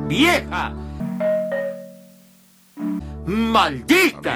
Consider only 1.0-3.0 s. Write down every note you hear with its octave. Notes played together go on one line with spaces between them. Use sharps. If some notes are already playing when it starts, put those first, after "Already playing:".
Already playing: D3 F#3 A#3
D#5
C#5
F#3 A3 D4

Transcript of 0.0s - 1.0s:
¡Vieja!